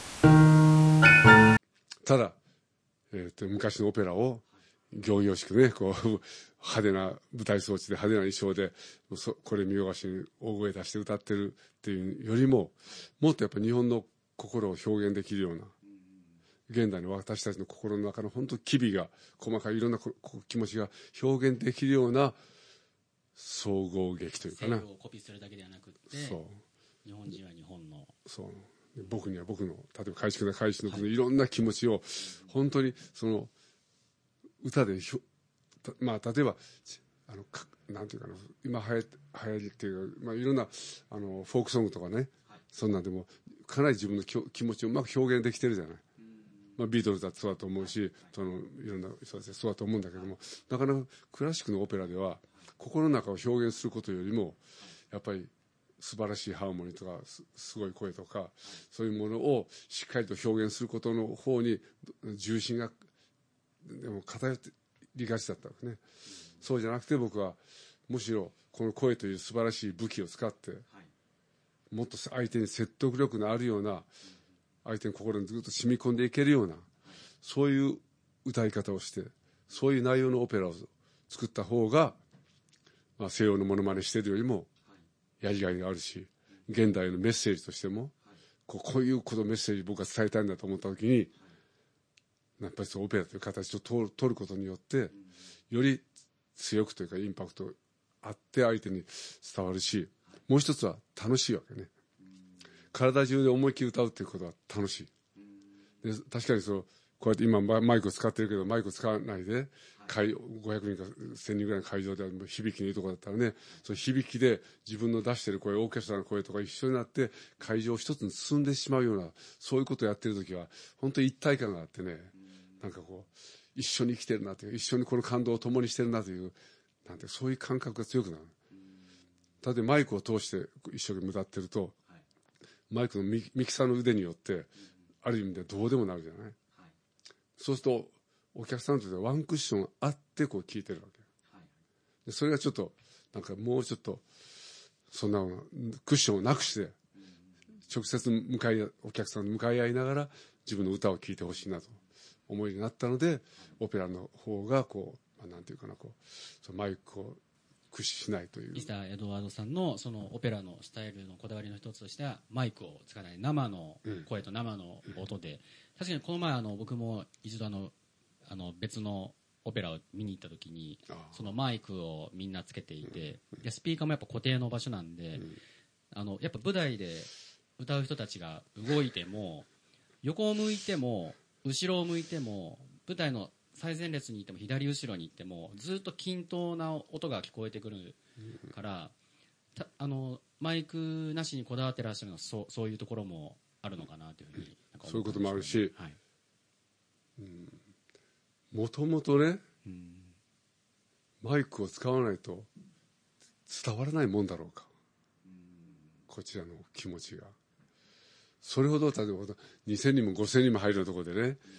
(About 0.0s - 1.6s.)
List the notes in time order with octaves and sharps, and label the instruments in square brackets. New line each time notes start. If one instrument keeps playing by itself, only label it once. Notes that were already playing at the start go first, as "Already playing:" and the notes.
[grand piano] D#3
F6 F#6 A6 C#7 D#7
A2 A#5 F6 A6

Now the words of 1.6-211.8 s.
ただえー、と昔のオペラを行々しくね、こう、派手な舞台装置で派手な衣装で、これ見よがしに大声出して歌ってるっていうよりも、もっとやっぱ日本の心を表現できるような、現代の私たちの心の中の本当機微が、細かいいろんな気持ちが表現できるような総合劇というかな。をコピーするだけではなくて、そう。日本人は日本の。そう。僕には僕の、例えば改築な改築の、はい、いろんな気持ちを、本当にその、歌でひょ、まあ、例えば、あの、かなんていうかな、今流行流行りっていうか、まあ、いろんな、あの、フォークソングとかね、はい、そんなんでも、かなり自分の気持ちをうまく表現できてるじゃない。まあ、ビートルズだってそうだと思うし、その、いろんな人たちそうだと思うんだけども、なかなかクラシックのオペラでは、心の中を表現することよりも、やっぱり素晴らしいハーモニーとかすごい声とかそういうものをしっかりと表現することの方に重心がでも偏ってりがちだったわけね。そうじゃなくて僕はむしろこの声という素晴らしい武器を使ってもっと相手に説得力のあるような相手の心にずっと染み込んでいけるようなそういう歌い方をしてそういう内容のオペラを作った方がまあ、西洋のものまねしてるよりもやりがいがあるし現代のメッセージとしてもこういうことメッセージ僕は伝えたいんだと思った時にやっぱりそうオペラという形を取ることによってより強くというかインパクトあって相手に伝わるしもう一つは楽しいわけね。体中で思いっきり歌うっていうことは楽しい。で確かにそのこうやって今マイクを使ってるけどマイクを使わないで 会500人か1000人ぐらいの会場で響きのいいとこだったらね その響きで自分の出してる声オーケストラの声とか一緒になって会場を一つに進んでしまうようなそういうことをやってる時は本当に一体感があってねなんかこう一緒に生きてるなという一緒にこの感動を共にしてるなというなんてそういう感覚が強くなる。だってマイクを通して一生懸命歌ってると、マイクのミキサーの腕によってある意味でどうでもなるじゃない、そうするとお客さんとしてワンクッションあってこう聞いてるわけ、はい、でそれがちょっとなんかもうちょっとそんなクッションをなくして、直接向かいお客さんと向かい合いながら自分の歌を聴いてほしいなと思いになったのでオペラの方がこう、まあ、なんていうかなこうそのマイクを駆使しないという。ミスター・エドワードさんのそのオペラのスタイルのこだわりの一つとしてはマイクを使わない生の声と生の音で、うん、確かにこの前あの僕も一度あのあの別のオペラを見に行った時にそのマイクをみんなつけていてでスピーカーもやっぱ固定の場所なんで、あのやっぱ舞台で歌う人たちが動いても横を向いても後ろを向いても舞台の最前列にいても左後ろに行ってもずっと均等な音が聞こえてくるから、あのマイクなしにこだわってらっしゃるのはそうそういうところもあるのかなというふうにそういうこともあるし、はい。うん。もともとね、うん、マイクを使わないと伝わらないもんだろうか、うん、こちらの気持ちが。それほど例えば 2000人も5000人も入るところでね、うん、